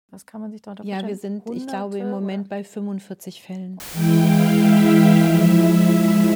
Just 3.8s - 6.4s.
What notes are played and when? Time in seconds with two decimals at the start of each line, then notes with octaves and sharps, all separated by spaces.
3.93 E3 G#3 E4 G5
4.25 F5
4.59 E5
4.91 F5
5.24 F3 G#3 E4 E5